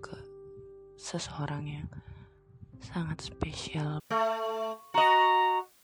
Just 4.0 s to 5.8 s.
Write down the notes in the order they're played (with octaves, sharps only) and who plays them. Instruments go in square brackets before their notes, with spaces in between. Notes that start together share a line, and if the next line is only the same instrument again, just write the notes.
[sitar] A3
[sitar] F#4 D#5 [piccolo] A#5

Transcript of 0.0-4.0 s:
ke seseorang yang sangat spesial